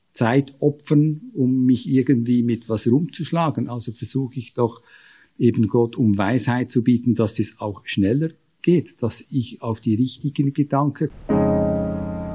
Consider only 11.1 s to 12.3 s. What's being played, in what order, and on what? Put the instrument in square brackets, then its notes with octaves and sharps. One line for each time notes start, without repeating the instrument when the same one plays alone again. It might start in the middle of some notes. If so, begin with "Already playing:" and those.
[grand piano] F2 C#3 G#3 D#4